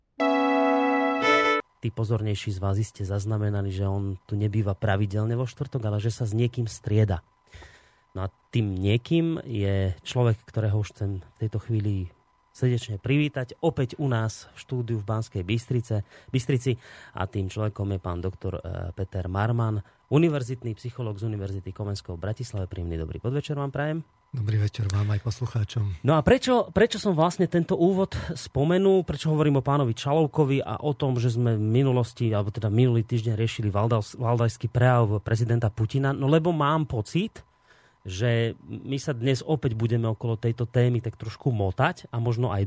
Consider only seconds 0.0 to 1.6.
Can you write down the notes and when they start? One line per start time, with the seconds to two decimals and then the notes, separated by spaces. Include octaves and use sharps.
0.20 B3 C#4 E5
1.21 D4 A4 B4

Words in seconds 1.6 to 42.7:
tí pozornejší z vás iste zaznamenali, že on tu nebýva pravidelne vo štvrtok, ale že sa s niekým strieda. No a tým niekým je človek, ktorého už chcem v tejto chvíli srdečne privítať opäť u nás v štúdiu v Banskej Bystrice, Bystrici a tým človekom je pán doktor e, Peter Marman, univerzitný psychológ z Univerzity Komenského v Bratislave. Príjemný dobrý podvečer vám prajem. Dobrý večer vám aj poslucháčom. No a prečo, prečo som vlastne tento úvod spomenul, prečo hovorím o pánovi Čalovkovi a o tom, že sme v minulosti, alebo teda minulý týždeň riešili valdajský prejav prezidenta Putina, no lebo mám pocit, že my sa dnes opäť budeme okolo tejto témy tak trošku motať a možno aj